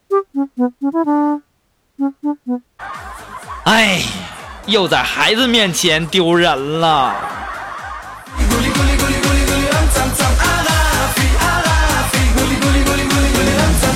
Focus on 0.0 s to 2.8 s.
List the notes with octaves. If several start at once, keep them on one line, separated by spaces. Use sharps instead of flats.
G4
C#4
B3
C#4
E4
D4
C#4
D4
B3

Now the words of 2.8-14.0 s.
哎，又在孩子面前丢人了。